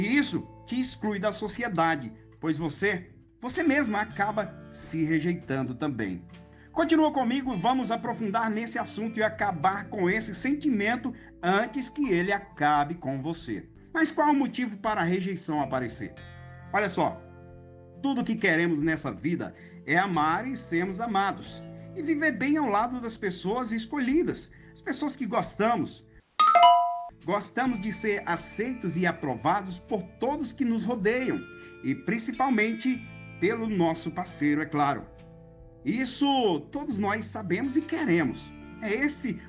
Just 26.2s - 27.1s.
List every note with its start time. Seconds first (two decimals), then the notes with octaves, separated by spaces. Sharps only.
26.40 D#6
26.47 E6
26.55 F5
26.63 B5